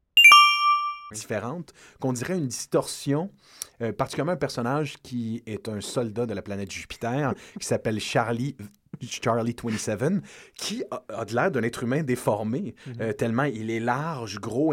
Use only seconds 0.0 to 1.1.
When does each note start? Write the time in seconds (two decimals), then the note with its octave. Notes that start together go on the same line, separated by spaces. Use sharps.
0.17 F7
0.24 D7
0.32 D6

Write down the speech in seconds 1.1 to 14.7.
différente qu'on dirait une distorsion, euh, particulièrement un personnage qui est un soldat de la planète Jupiter, qui s'appelle Charlie Charlie 27, qui a, a de l'air d'un être humain déformé, euh, tellement il est large, gros